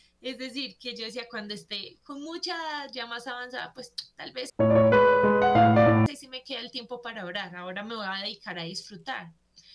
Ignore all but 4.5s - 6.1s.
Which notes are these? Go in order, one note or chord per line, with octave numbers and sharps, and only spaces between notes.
A2 C#5
D5
C#5
G#3 B4
G#3
F#5
A2 F5
D5
A2